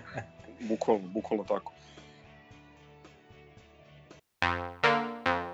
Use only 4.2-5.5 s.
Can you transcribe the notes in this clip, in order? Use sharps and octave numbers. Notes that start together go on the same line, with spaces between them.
F2
D3 A#3
F2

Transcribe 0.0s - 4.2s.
bukvalno, bukvalno tako.